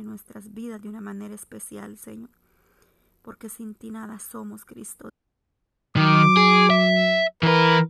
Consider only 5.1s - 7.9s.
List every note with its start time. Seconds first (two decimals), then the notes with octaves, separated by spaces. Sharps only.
5.97 D#3 F#3 D6
6.37 G#4
6.70 E5
7.43 E3 A#4 B4